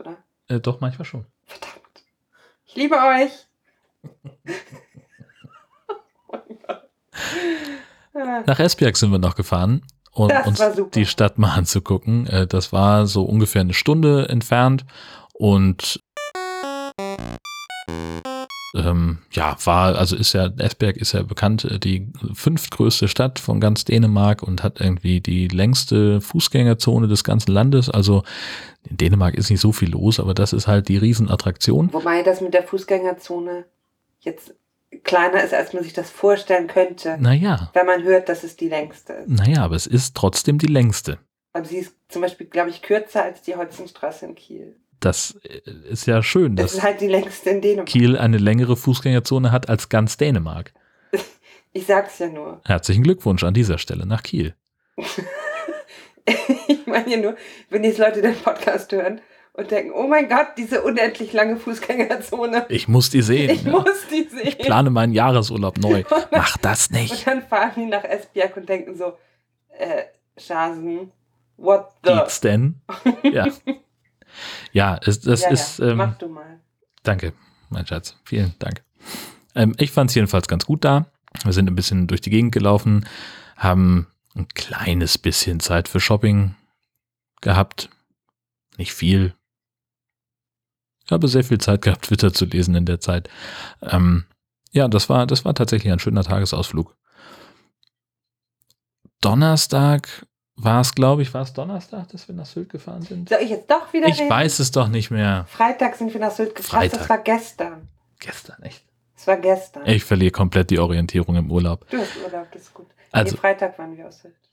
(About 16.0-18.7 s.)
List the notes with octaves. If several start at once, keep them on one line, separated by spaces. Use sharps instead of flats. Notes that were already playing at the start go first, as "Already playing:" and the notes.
D5
F#4
C#4
G3
A#1
D6
F#5
E2
C4
C#6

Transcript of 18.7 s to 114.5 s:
ähm, ja, war, also ist ja, Esbjerg ist ja bekannt, äh, die fünftgrößte Stadt von ganz Dänemark und hat irgendwie die längste Fußgängerzone des ganzen Landes. Also in Dänemark ist nicht so viel los, aber das ist halt die Riesenattraktion. Wobei das mit der Fußgängerzone jetzt kleiner ist, als man sich das vorstellen könnte, Naja, wenn man hört, dass es die längste ist. naja, aber es ist trotzdem die längste. Aber sie ist zum Beispiel, glaube ich, kürzer als die Holzenstraße in Kiel. Das äh, ist ja schön, Das dass ist halt. Kiel eine längere Fußgängerzone hat als ganz Dänemark. Ich sag's ja nur. Herzlichen Glückwunsch an dieser Stelle nach Kiel. ich meine ja nur, wenn jetzt Leute den Podcast hören und denken, oh mein Gott, diese unendlich lange Fußgängerzone. Ich muss die sehen. Ich ja. muss die sehen. Ich plane meinen Jahresurlaub neu. Mach das nicht. Und dann fahren die nach Esbjerg und denken so, äh, Schasen, what the? Geht's denn? Ja. Ja, es, das ja, ist. ja, Ähm, mach du mal. danke, mein Schatz. Vielen Dank. Ähm, ich fand es jedenfalls ganz gut da. Wir sind ein bisschen durch die Gegend gelaufen, haben ein kleines bisschen Zeit für Shopping gehabt. Nicht viel. Ich habe sehr viel Zeit gehabt, Twitter zu lesen in der Zeit. Ähm, ja, das war, das war tatsächlich ein schöner Tagesausflug. Donnerstag war es, glaube ich, war es Donnerstag, dass wir nach Sylt gefahren sind? Soll ich jetzt doch wieder Ich reden? weiß es doch nicht mehr. Freitag sind wir nach Sylt gefahren. Freitag. Das war gestern. Gestern, echt. Das war gestern. Ich verliere komplett die Orientierung im Urlaub. Du hast Urlaub, das ist gut. Also- nee, Freitag waren wir aus Sylt.